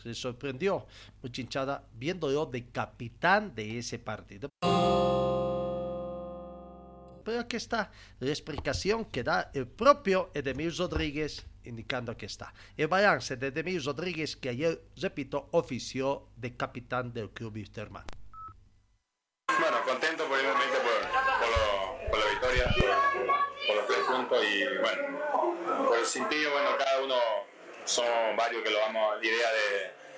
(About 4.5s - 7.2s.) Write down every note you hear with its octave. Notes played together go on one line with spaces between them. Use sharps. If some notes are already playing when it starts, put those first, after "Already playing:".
C2 C3 F3